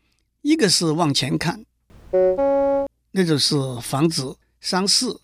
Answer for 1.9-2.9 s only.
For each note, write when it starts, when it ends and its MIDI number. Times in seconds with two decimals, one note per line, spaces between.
2.14 2.30 54
2.38 2.84 61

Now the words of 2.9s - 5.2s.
那就是防止伤势